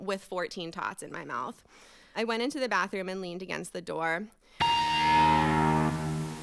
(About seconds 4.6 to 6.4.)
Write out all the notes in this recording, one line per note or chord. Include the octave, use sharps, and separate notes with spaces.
D#2 A#5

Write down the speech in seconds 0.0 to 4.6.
with 14 tots in my mouth. I went into the bathroom and leaned against the door.